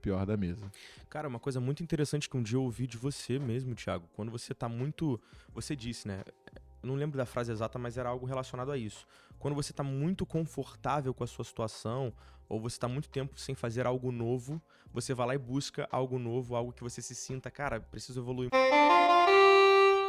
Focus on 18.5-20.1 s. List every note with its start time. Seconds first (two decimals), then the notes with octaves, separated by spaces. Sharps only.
18.53 C4
18.72 D4
18.89 F4
19.08 F4
19.27 G4